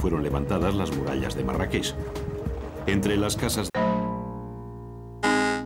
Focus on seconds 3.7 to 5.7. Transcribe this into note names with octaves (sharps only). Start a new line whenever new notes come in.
A#1 F#3 A3 C5 B5
G#3 C4 D#4